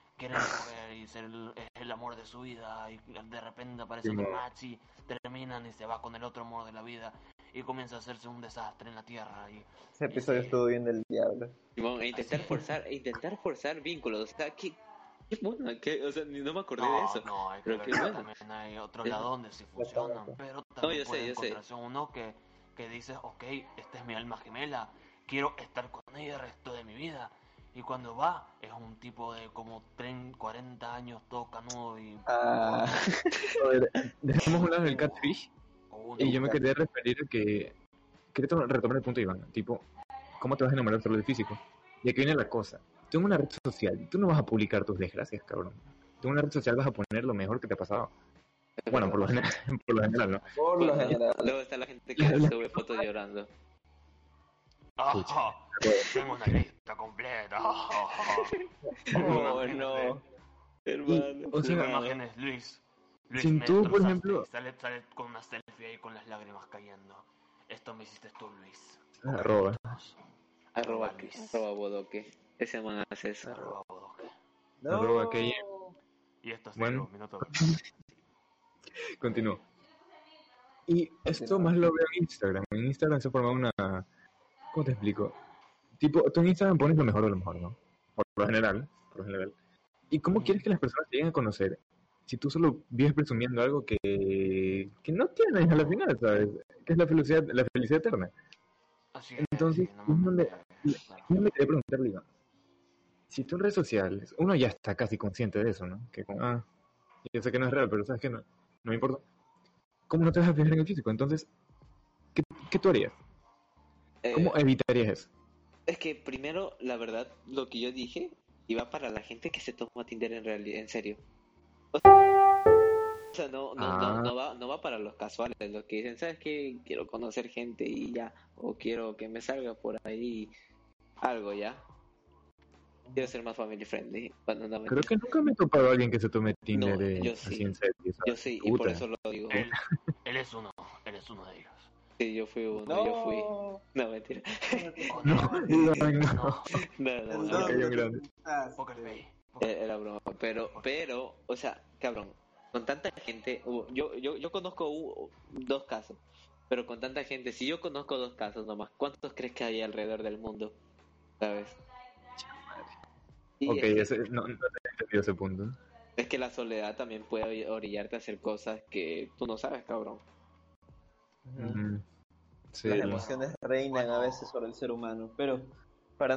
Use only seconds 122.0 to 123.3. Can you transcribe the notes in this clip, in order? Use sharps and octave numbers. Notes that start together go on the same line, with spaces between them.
G4
A4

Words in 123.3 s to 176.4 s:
sea, no, no, Ah. no, no va, no va para los casuales, los que dicen, ¿sabes qué? Quiero conocer gente y ya, o quiero que me salga por ahí algo ya. Quiero ser más family friendly. No, Creo que nunca me he topado a alguien que se tome Tinder No, yo así sí. en serio. ¿sabes? Yo sí, y por Puta. eso lo digo. Él, él es uno. Él es uno de ellos. Sí, yo fui uno, yo fui. No, mentira. Oh, No, no. no. No, no, no. Eh, Era broma, pero, pero, o sea, cabrón, con tanta gente, yo, yo, yo conozco dos casos, pero con tanta gente, si yo conozco dos casos nomás, ¿cuántos crees que hay alrededor del mundo? ¿Sabes? Ok, es, ese, no, no te he entendido ese punto. es que la soledad también puede orillarte a hacer cosas que tú no sabes, cabrón. Mm, sí, Las no. emociones reinan a veces sobre el ser humano, pero para